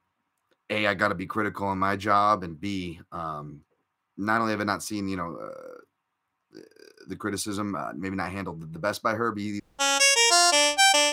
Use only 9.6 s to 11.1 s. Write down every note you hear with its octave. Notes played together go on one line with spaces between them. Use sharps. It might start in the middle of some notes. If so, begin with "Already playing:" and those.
C#4
C#5
A#4
F4
D4
G5
D4